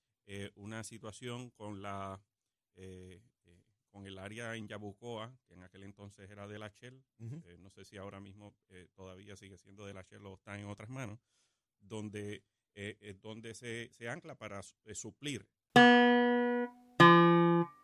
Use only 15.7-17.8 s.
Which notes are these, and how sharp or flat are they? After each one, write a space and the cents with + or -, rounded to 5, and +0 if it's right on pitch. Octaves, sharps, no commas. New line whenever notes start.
B3 -30
F3 -40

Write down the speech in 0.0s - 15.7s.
eh, una situación con la eh, eh, con el área en Yabucoa, que en aquel entonces era de la Shell, Ujú. eh, no sé si ahora mismo eh, todavía sigue siendo de la Shell o está en otras manos, donde, donde se, se ancla para su- suplir